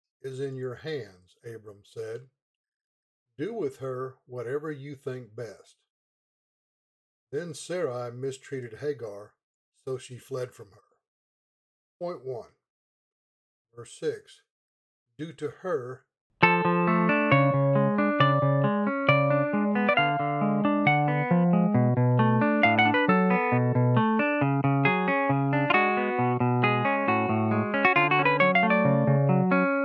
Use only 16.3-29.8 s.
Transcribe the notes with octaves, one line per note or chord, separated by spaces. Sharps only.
F3 A4
F3
A3
D4
C#3 C#5
C#3
G#3
D4
C#3 D5
C#3
G#3
C#4
C#3 D5
D4
G#3
B3
D5
D3 F5
D3
G#3
D4
D3 F#5
B3
F3
G#3
B2
B2
A3
D4
A2 F5
F#5
D4
B4
F#3 A4
B3
B2
B2
A3
D4
C#3
C#3
F#3 G#4
C#4
C#3
D4
F4
G#3 F#4
B3
B2
B2
G#3 G#4
C#4
A2 F#4
A2
G#3
C#4
F#4
D3 F4
F#4
C#4
B4
F#3 C#5
F5
A3
D5
C#3
C#3
F#3
C#4